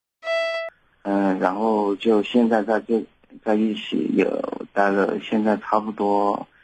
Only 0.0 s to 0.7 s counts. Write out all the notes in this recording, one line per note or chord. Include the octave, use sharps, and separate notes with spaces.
E5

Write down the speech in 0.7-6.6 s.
嗯，然后就现在在这在一起有待了，现在差不多